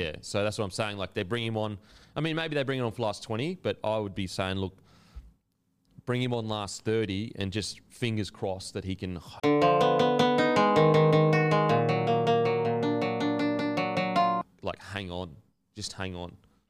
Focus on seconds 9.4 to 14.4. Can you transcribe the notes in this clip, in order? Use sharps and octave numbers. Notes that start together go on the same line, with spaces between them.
D3
F3
B3
B3
B3
D#4
G#3
D#3
D#3
D#3
F#4
G#3
A#2
F#3
A#3
A#3
F#3
A#2
D4
F#3
D4
D4
D4
F#3
F#3
F4